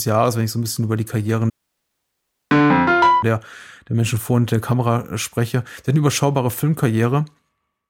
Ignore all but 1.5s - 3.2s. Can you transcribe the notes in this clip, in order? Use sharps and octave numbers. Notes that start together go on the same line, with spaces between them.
D3
F2
F4
B5